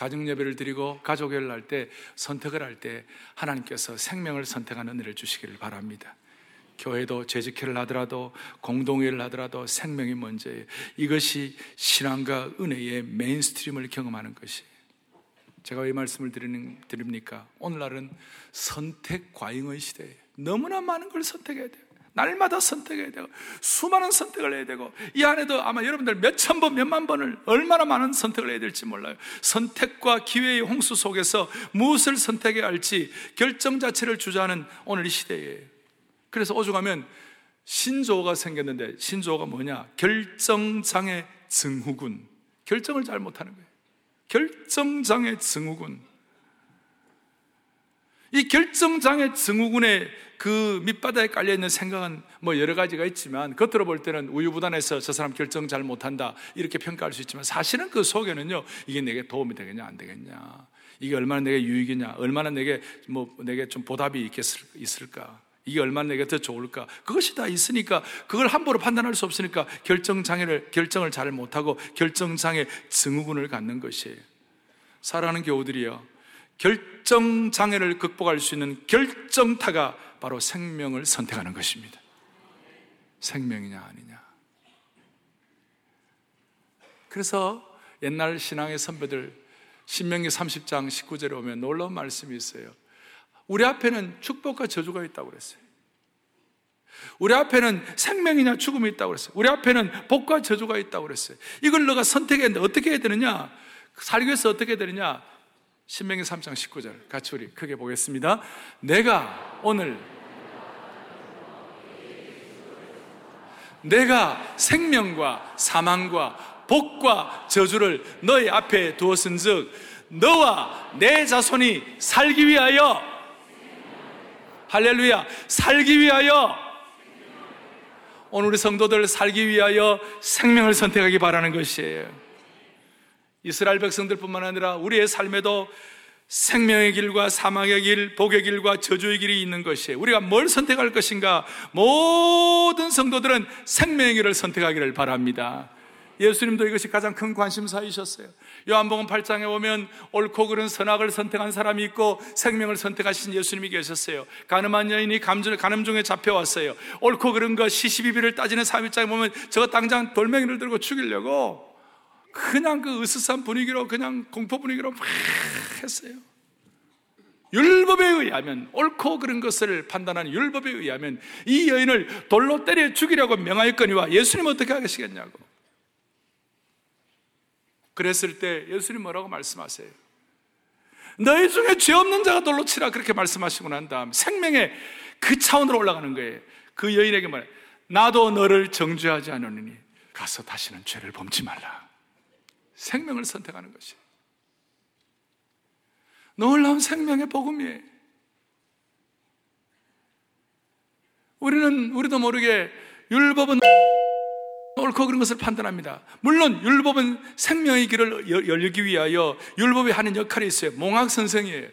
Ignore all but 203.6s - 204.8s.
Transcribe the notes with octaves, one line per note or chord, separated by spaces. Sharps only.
B4 F5 E7 F#7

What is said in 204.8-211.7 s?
옳고 그런 것을 판단합니다. 물론 율법은 생명의 길을 열기 위하여 율법이 하는 역할이 있어요. 몽학 선생이에요.